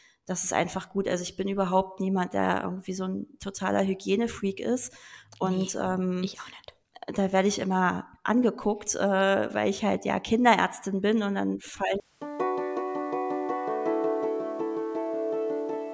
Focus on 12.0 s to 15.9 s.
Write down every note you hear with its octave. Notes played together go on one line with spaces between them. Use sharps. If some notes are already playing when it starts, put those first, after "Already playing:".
D4
F#4 B4
D4
F#4 B4
D4
F#4 B4
D4
F#4 B4
A3
E4 A4
A3
E4 A4
A3
E4 A4
A3
E4 A4
D4
A4 E5
D4
A4 E5